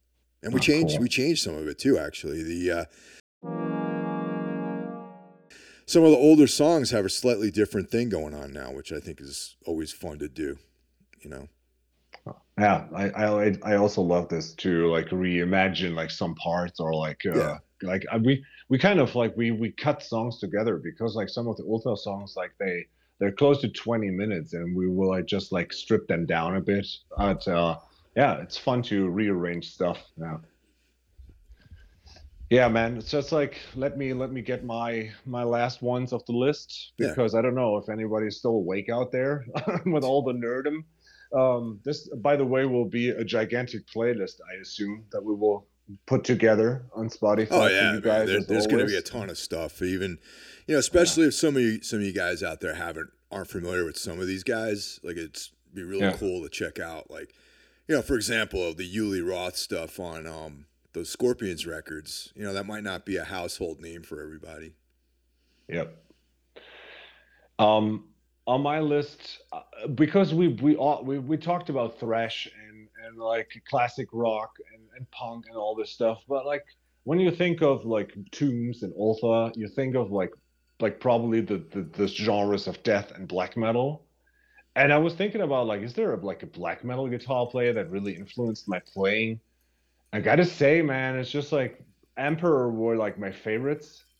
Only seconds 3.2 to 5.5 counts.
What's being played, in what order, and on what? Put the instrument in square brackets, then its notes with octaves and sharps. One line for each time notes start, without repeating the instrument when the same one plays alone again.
[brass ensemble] E3 F#3 G#3 A#3 C#4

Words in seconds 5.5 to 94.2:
some of the older songs have a slightly different thing going on now, which I think is always fun to do. You know. Yeah, I, I I also love this to like reimagine like some parts or like uh, Yeah. Like we we kind of like we we cut songs together because like some of the older songs like they they're close to 20 minutes and we will like just like strip them down a bit. But uh, yeah, it's fun to rearrange stuff. Yeah. Yeah, man. It's just like let me let me get my my last ones of the list Yeah. because I don't know if anybody's still awake out there with all the nerdum. Um, this, by the way, will be a gigantic playlist. I assume that we will put together on Spotify. Oh for yeah, you guys There- there's going to be a ton of stuff. Even you know, especially if some of you some of you guys out there haven't aren't familiar with some of these guys, like it's be really Yeah. cool to check out. Like you know, for example, the Uli Roth stuff on um those Scorpions records. You know, that might not be a household name for everybody. Yep. Um, on my list, uh, because we we all we, we talked about thrash and like classic rock and, and punk and all this stuff, but like when you think of like Tombs and Ultha, you think of like like probably the, the the genres of death and black metal. And I was thinking about like, is there a, like a black metal guitar player that really influenced my playing? I gotta say, man, it's just like Emperor were like my favorites